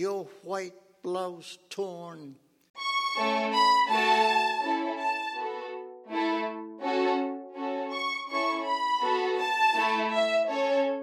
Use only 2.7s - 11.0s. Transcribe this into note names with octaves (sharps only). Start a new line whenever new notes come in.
C#6
A3 C#4 A4
B5
A3 F#4 A4 A5
C#4 E4 A4
A5
B3 F#4 A4
A3 E4 A4
C#4 F#4 A4
C#4 F#4 A4
C#6
C#4 E4 A4 C#6
B5
B3 F#4 A4
A5
A3 E4 A4
E5
C#4 A4 C#5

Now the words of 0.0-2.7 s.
your white blouse torn